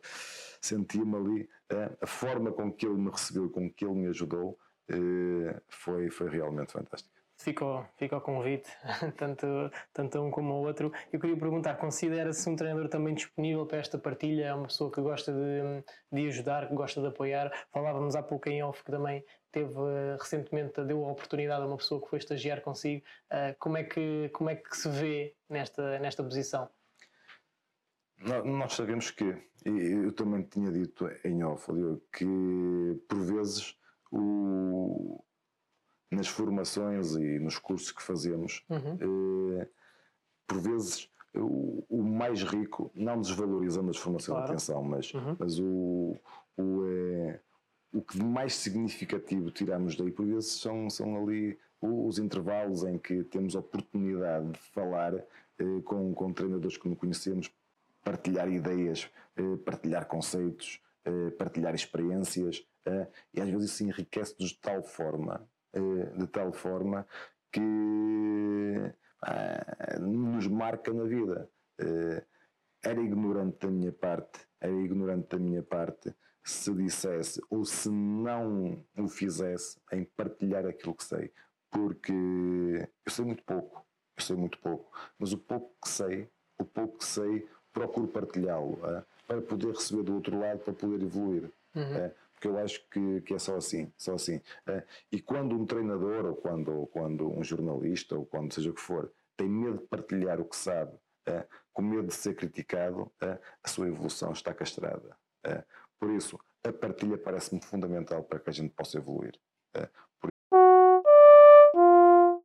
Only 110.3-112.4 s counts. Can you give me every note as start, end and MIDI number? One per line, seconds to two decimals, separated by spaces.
110.53 110.96 66
111.06 111.68 74
111.76 112.34 65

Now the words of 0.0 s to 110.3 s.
Sentia-me ali, a forma com que ele me recebeu, com que ele me ajudou, foi, foi realmente fantástico fica fica o convite, tanto, tanto um como o outro. Eu queria perguntar: considera-se um treinador também disponível para esta partilha? É uma pessoa que gosta de, de ajudar, que gosta de apoiar? Falávamos há pouco em off que também teve recentemente, deu a oportunidade a uma pessoa que foi estagiar consigo. Uh, como, é que, como é que se vê nesta, nesta posição? Nós sabemos que, eu também tinha dito em off, que por vezes o, nas formações e nos cursos que fazemos, uhum. eh, por vezes o, o, mais rico, não desvalorizando as formações claro. de atenção, mas, uhum. mas o, o, é, o que de mais significativo tiramos daí, por vezes, são, são ali os intervalos em que temos a oportunidade de falar eh, com, com treinadores que não conhecemos, partilhar ideias, eh, partilhar conceitos, eh, partilhar experiências, eh, e às vezes isso enriquece-nos de tal forma eh, de tal forma que ah, nos marca na vida. Eh, era ignorante da minha parte, era ignorante da minha parte se dissesse ou se não o fizesse em partilhar aquilo que sei, porque eu sei muito pouco, eu sei muito pouco, mas o pouco que sei, o pouco que sei, procuro partilhá-lo é? para poder receber do outro lado, para poder evoluir. Uhum. É? Porque eu acho que, que é só assim, só assim. É, e quando um treinador, ou quando, ou quando um jornalista, ou quando seja o que for, tem medo de partilhar o que sabe, é, com medo de ser criticado, é, a sua evolução está castrada. Por isso, a partilha parece-me fundamental para que a gente possa evoluir. Por